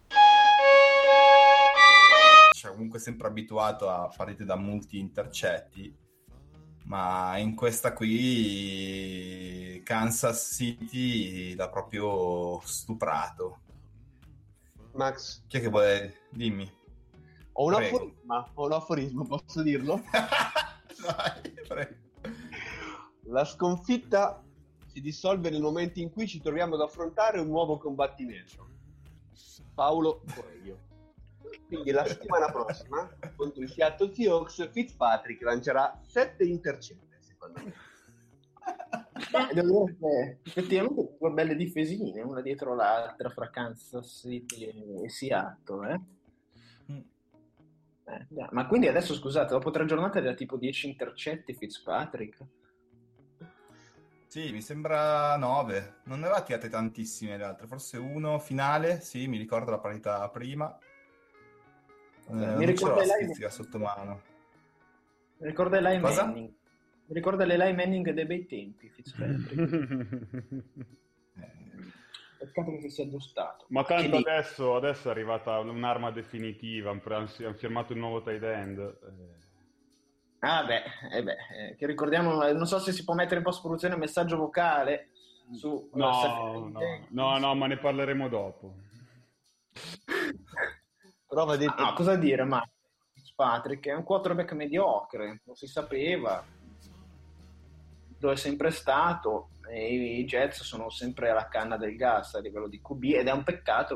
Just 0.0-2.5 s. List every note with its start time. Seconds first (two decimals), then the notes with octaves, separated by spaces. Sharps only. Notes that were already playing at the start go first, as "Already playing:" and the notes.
0.13 G#5
0.61 C#5
1.06 C#5 G#5
1.76 D6 B6
2.13 D#5 D#6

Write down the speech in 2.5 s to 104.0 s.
ci ha comunque sempre abituato a partite da multi intercetti, ma in questa qui Kansas City l'ha proprio stuprato. Max, Chi è che vuole? Dimmi. ho un aforisma, ho un aforisma, posso dirlo? Vai, prego. La sconfitta si dissolve nel momento in cui ci troviamo ad affrontare un nuovo combattimento. Paolo Coelho. Quindi la settimana prossima, contro i Seattle Seahawks, Fitzpatrick lancerà sette intercetti, secondo me. Eh, dovrebbe- effettivamente due belle difesine, una dietro l'altra fra Kansas City e Seattle. Eh? Eh, dai, ma quindi adesso scusate, dopo tre giornate era tipo 10 intercetti Fitzpatrick. Sì, mi sembra 9. Non ne aveva tirate tantissime le altre, forse uno finale, sì, mi ricordo la partita prima. Eh, Mi ricorda Eli- statistica sotto mano. Mi ricorda Eli Cosa? Manning. Mi ricorda l'Eli Manning dei bei tempi, Fitzpatrick. Eh, Peccato che si sia aggiustato. Ma tanto adesso, adesso è arrivata un'arma definitiva, hanno, firmato il nuovo tight end. eh. Ah beh, eh beh, eh, che ricordiamo, non so se si può mettere in post-produzione un messaggio vocale su... No, su- no, no, no, ma ne parleremo dopo. Però va detto, Ah, cosa dire, ma Fitzpatrick è un quarterback mediocre, non si sapeva dove è sempre stato e i Jets sono sempre alla canna del gas a livello di QB ed è un peccato